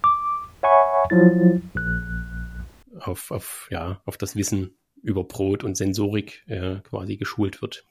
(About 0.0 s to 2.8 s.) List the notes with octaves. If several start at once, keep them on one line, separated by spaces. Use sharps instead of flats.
D6
C#5 E5 F#5 G#5 B5 C#6
F3 F#3 E4 A6
A#1 F#6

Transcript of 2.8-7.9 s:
auf, auf, ja, auf das Wissen über Brot und Sensorik äh, quasi geschult wird.